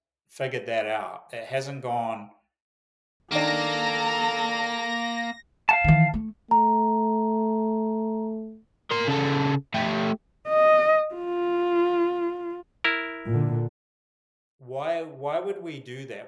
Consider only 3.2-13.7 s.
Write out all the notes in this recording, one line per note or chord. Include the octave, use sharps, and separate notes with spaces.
D#3 A#3 D4 A4 A#5 A#6
F5 F#5 A5
D#3 E3
A3
A3 A#5
A#4 C6
C#3 A4
A3 G4
D#5
F4
E4 A#4
A#2 D3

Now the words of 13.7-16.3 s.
why why would we do that?